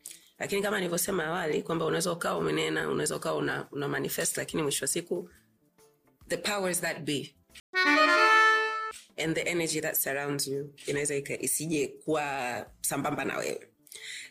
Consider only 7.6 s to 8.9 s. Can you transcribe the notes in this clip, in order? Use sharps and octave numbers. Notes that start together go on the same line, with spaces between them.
F#4
D4
D#5
F4
A4